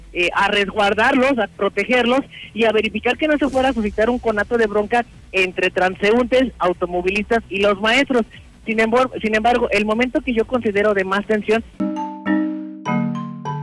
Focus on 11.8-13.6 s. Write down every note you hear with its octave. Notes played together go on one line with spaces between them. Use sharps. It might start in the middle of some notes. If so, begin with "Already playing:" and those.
Already playing: G3 C4 D#4
A5
G3 C4 D#4
D3 F#3 A#3 B5
C6
D3 B5